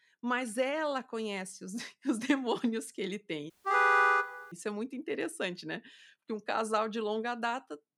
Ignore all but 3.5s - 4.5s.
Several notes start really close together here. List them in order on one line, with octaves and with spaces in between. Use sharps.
G4 G#4 B4